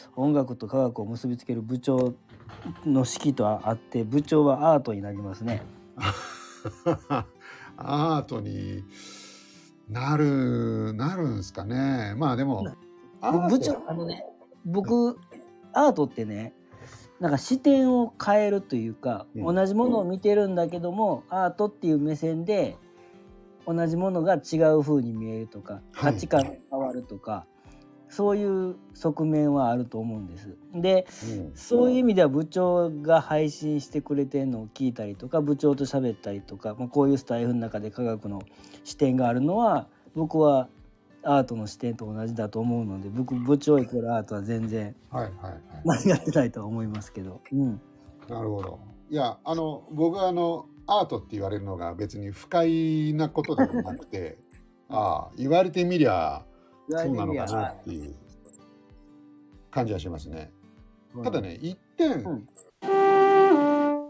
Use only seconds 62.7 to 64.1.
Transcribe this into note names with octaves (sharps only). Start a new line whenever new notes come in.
G4
D4